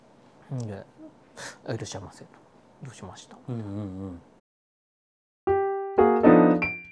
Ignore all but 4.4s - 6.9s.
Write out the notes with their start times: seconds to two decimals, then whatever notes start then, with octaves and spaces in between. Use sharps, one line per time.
5.47 G4
5.98 A#3 F#4 G#4
6.23 F3 B3 D4 D#4 A4
6.62 D7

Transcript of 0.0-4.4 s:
んで「いらっしゃいませ」と「どうしました?」うんうんうん。